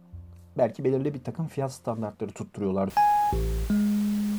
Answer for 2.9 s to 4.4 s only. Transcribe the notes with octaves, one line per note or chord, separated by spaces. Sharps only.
G#5
A1
G#3